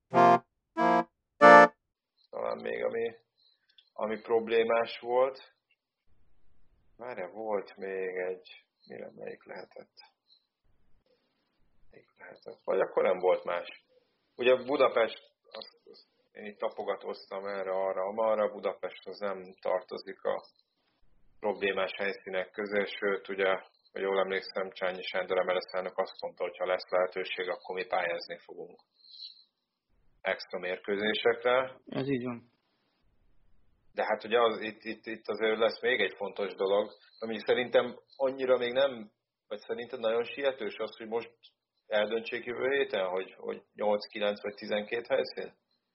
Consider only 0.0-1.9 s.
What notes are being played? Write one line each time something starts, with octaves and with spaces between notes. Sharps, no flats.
C3 F3 A#3 F4
F3 A#3 E4
F3 A#3 D4 A4 D5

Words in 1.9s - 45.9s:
talán még ami, ami problémás volt. Várja, volt még egy, mire melyik lehetett? Melyik lehetett? Vagy akkor nem volt más. Ugye Budapest, azt, azt én itt tapogatóztam erre, arra, amarra, Budapest az nem tartozik a problémás helyszínek közé, sőt, ugye, hogy jól emlékszem, Csányi Sándor Emereszának azt mondta, hogy ha lesz lehetőség, akkor mi pályázni fogunk extra mérkőzésekre. Ez így van. De hát ugye az, itt, itt, itt azért lesz még egy fontos dolog, ami szerintem annyira még nem, vagy szerinted nagyon sietős az, hogy most eldöntsék jövő héten, hogy, hogy 8, 9 vagy 12 helyszín?